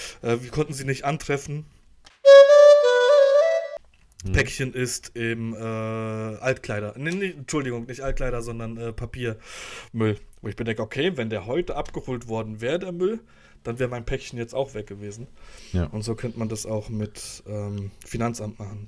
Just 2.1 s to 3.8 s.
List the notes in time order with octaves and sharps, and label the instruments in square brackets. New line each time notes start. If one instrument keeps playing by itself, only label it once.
[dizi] C#5
D5
B4
D5
C#5
D5
E5